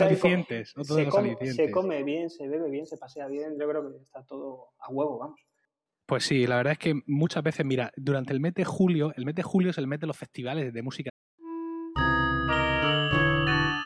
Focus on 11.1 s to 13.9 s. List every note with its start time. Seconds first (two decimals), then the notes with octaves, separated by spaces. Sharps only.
11.41 E4
11.96 C#2 C3 E3 A#5 D#6 G#6
12.49 A#4 D#5 D6 G7
12.82 D3 D6 E6 F#7
13.11 E1 D3 E3 C#5
13.47 D4 F#4 A6 D#7